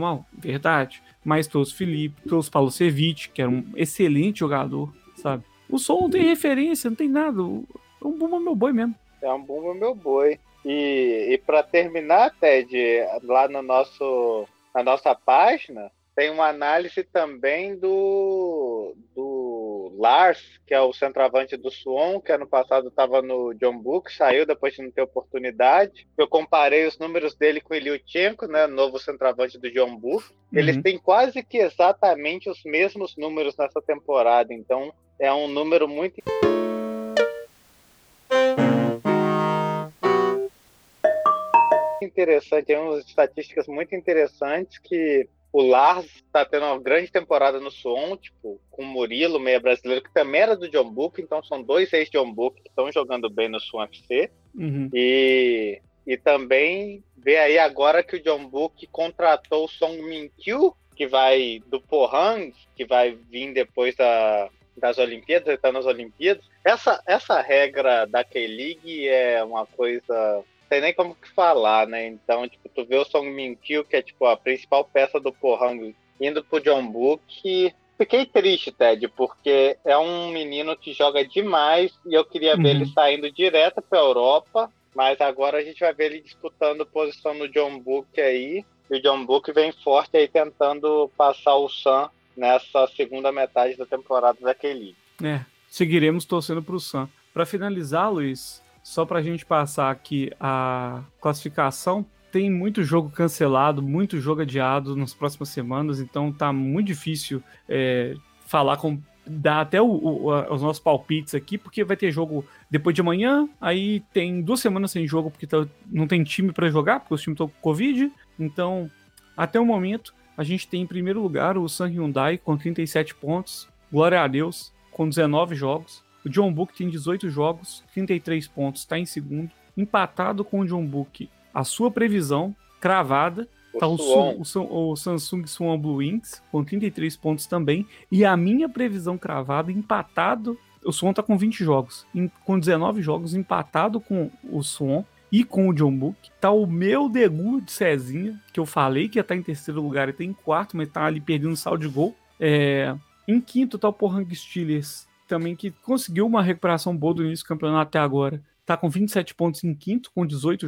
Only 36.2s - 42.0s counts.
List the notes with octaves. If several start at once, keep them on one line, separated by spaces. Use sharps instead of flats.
A4 C5
A3 D#4 F4 G#4 C#5
A#4 D5
C4
A#2 C#3 A#3 C4
D#3 G#3 F#4
F#3 B3 F#4 G4 E5
D#5
D6
A#5
D#5